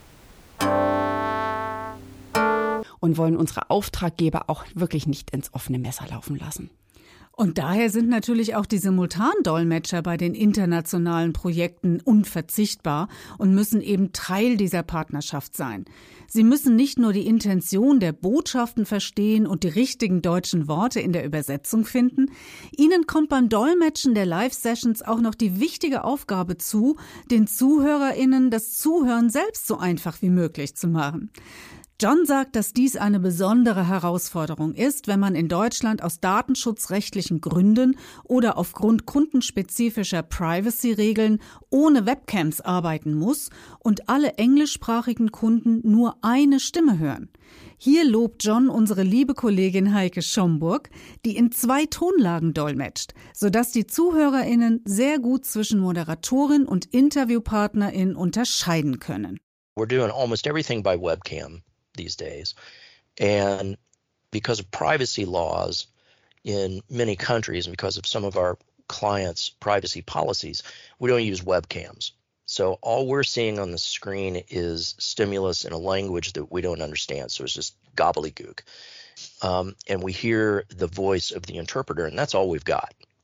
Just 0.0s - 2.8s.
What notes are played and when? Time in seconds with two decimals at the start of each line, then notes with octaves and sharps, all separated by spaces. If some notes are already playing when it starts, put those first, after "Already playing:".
0.61 G2 A3 C4
2.35 A3 D4 A#4